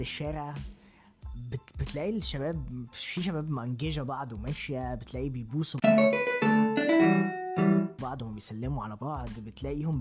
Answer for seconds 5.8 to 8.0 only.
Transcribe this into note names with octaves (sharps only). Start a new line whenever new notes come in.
D2 D3 A3 E5
C#5
B4
B4
D2 D3 A3 A4
D4
E4
F#2 E3 G3 F#4
F#2 E3 G3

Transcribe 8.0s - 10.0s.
بعض وهم بيسلموا على بعض بتلاقيهم